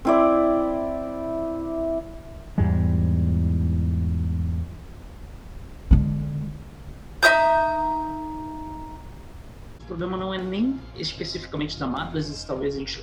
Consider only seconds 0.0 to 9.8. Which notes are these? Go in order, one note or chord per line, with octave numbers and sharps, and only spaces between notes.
C4 E4 D5
E2 G#2 G3 G#3
D3 G#3
D#4 E5 D#6 G6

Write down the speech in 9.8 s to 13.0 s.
o problema não é nem especificamente da vezes talvez gente,